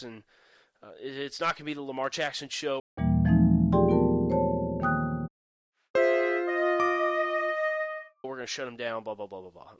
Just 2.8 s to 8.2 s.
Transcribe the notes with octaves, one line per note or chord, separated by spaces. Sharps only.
D#2 A#2 E3 G3 A#3
E3 F3 G#3 A3 C4 D#4
F4 G4 G#4 D5 G5 C6
B3 F4 A#4 A5
C5 C#5 A5
D#3 A#3 G5 D#6 F#6
F4 G#4 C5 E5
D#5
D6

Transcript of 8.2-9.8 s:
We're going to shut him down. Blah blah blah blah blah.